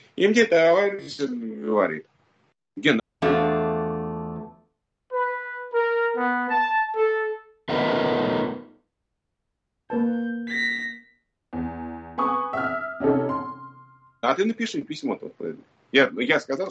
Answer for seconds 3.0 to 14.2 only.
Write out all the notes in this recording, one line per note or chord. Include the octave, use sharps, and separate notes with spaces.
E2 F3 A3 D4 F#4 F5
B4
A#4
B3
A5
A4
A3 B3 D#4 F4 A#4 B4
A#3 B4 A5 G6
A#6 B6
E2
B4 G#5 C#6 D#6
E5 F6
C3 C#4 D#4 A4
C6